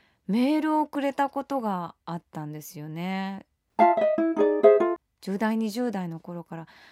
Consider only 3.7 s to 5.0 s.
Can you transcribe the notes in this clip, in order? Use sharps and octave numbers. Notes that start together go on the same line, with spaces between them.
F4 E5 F5 A5
D#5 E5
E4
D#4 G#4 D5
G#4 C5 E5
F4 A4